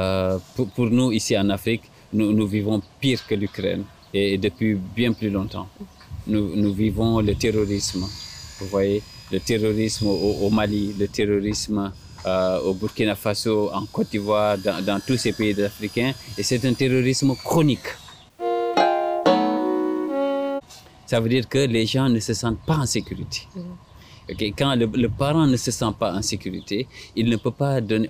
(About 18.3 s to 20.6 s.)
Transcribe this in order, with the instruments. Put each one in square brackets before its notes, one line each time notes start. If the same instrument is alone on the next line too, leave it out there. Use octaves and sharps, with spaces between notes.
[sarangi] F4 [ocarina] A#4
[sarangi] F4 [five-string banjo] G#4 G5 [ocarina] D#5
[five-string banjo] F#3 B3 C#5 [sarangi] A3 [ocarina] D#4
[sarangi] F#4
C#4